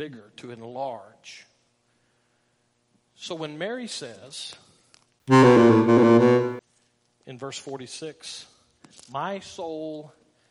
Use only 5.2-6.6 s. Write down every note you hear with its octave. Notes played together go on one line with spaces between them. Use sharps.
C3
B2
A#2
A2
A#2
B2
A#2
B2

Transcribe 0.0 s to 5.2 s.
bigger, to enlarge. So when Mary says